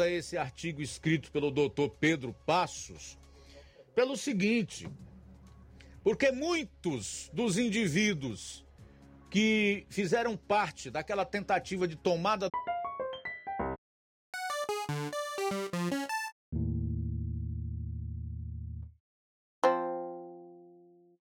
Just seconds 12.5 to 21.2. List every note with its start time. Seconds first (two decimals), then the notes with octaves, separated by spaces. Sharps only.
12.54 B5
12.67 F5
12.85 C#6
13.00 C5
13.13 G7
13.25 B6
13.47 G5
13.59 C2
14.34 F#5
14.50 D5
14.69 G#4
14.89 D3
15.13 D5
15.38 G4
15.51 G3
15.73 F3
15.92 C#4
16.09 A5
16.53 D#2 A2
19.64 F3 C4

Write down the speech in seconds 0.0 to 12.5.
a esse artigo escrito pelo doutor Pedro Passos, pelo seguinte, porque muitos dos indivíduos que fizeram parte daquela tentativa de tomada